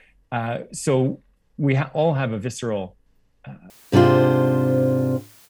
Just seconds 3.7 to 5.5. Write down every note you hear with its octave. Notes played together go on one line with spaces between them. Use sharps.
G#2 C3 D4 F4 C5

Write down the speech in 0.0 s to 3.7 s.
Uh, so we ha- all have a visceral uh,